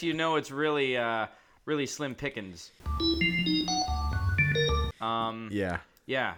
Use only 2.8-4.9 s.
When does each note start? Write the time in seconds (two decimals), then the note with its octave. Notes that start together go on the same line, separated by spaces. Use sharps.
2.86 D2
3.00 E4
3.21 F3
3.46 D#4
3.68 F#5
3.88 D2
4.13 F#2
4.39 D3
4.55 A#4
4.69 D2